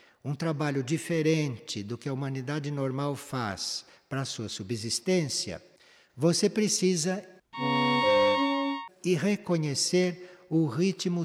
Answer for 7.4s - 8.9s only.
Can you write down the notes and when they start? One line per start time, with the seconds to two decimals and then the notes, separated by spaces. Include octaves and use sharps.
7.58 C#3 B3 A#5 C#6
8.02 G2 C5
8.37 C#4